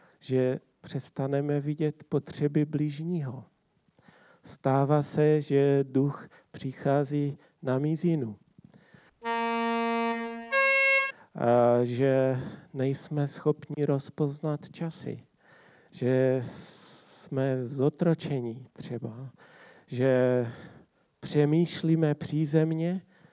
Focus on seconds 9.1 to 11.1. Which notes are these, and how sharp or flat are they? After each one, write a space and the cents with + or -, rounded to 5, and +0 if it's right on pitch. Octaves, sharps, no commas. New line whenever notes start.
A#3 -15
C#5 -40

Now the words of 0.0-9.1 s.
že přestaneme vidět potřeby blížního. Stává se, že duch přichází na mizinu,